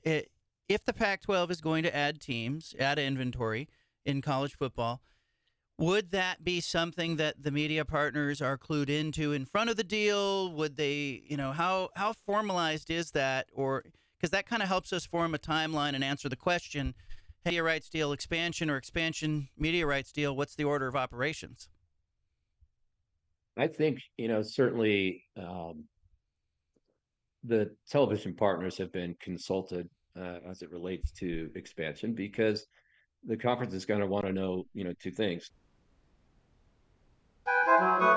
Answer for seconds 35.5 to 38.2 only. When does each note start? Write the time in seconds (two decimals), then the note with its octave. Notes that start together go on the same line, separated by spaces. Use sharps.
37.47 B4 G5 G#5
37.67 E4 C5 G#5
37.79 F#3
38.01 A3 B4 C#6 D#6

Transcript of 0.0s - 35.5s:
It, if the Pac-12 is going to add teams, add inventory in college football, would that be something that the media partners are clued into in front of the deal? Would they, you know, how how formalized is that, or because that kind of helps us form a timeline and answer the question: media rights deal expansion or expansion media rights deal? What's the order of operations? I think you know certainly um, the television partners have been consulted uh, as it relates to expansion because the conference is going to want to know, you know, two things.